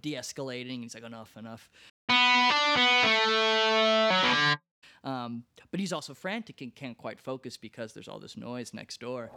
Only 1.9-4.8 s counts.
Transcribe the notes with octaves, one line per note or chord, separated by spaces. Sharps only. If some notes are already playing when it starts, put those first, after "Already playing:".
B3
D4
B3
A3
F#3
B2
D3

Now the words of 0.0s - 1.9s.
de-escalating. He's like, "Enough, enough."